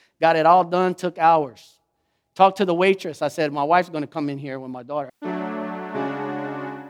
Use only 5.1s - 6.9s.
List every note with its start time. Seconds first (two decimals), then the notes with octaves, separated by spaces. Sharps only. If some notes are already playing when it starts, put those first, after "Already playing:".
5.22 F#3 A3 D4
5.93 C#3 G#3 D4 F#4